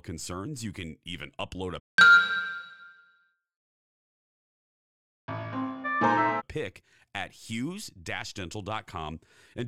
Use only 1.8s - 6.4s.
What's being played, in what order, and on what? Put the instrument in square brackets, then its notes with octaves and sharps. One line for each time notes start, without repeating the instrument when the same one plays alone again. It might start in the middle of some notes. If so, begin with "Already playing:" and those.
[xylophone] F6 G6
[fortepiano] A1
C4
[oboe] D5
[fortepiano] A#2 A4 C5 [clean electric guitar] D#4 G#5 A#5
[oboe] E5